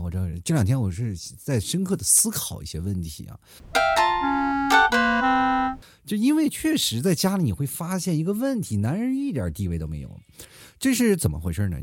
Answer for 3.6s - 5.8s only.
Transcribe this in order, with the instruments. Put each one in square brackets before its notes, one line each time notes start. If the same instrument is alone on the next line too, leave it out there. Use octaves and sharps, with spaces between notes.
[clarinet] E5 [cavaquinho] F5 G5
[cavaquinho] F4 A5 A#5
[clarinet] C#4
[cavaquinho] G4 A4 F#5
[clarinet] A#3 [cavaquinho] B4 C5
[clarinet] C4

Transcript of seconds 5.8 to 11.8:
就因为确实在家里你会发现一个问题：男人一点地位都没有。这是怎么回事呢？